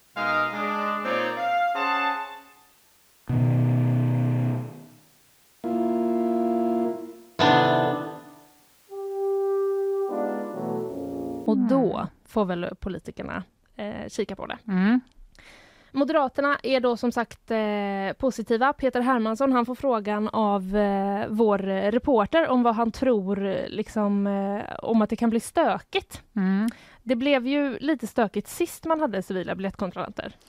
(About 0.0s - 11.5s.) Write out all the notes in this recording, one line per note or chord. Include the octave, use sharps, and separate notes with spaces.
B2 G#3 D#4 A#4 D#5 F5
G#3 D4
A#2 A#3 C4 D#4 C#5 D5
F5
C#4 G#4 C5 F#5 A5
B2 D#3
A#3 E4 F4
C3 D#3 B3 D4 E4 A4
G4
G#3 B3 D4 D#4 F4
B2 E3 F#3 A3
A#1 F2 A#3 C#4